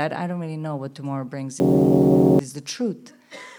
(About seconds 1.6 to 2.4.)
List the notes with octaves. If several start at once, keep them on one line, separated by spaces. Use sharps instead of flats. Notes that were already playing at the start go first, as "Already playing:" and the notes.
Already playing: D#2 C#3 F#3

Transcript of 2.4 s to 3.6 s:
Is the truth,